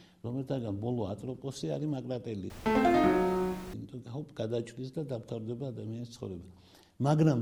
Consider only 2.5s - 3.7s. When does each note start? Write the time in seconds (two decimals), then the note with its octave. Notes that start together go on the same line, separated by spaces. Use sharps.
2.66 A3
2.75 C4
2.85 F4
2.94 D#4
3.04 F#3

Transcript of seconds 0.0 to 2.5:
რომელთაგან ბოლო ატროპოსი არის მაგრატელი,